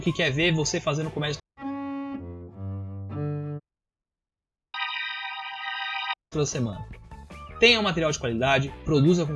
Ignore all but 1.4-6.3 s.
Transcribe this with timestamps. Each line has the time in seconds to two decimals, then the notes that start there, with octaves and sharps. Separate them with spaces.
1.59 C#4
2.19 F2
2.52 G2
3.09 D3
4.74 G5 A#5 B5 D#6